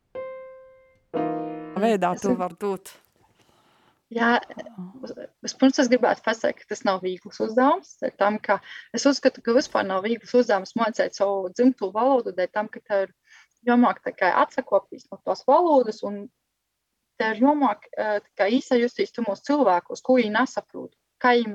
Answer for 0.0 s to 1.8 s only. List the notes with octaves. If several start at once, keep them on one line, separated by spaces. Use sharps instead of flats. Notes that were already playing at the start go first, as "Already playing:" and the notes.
C5
E3 A#3 D#4 F4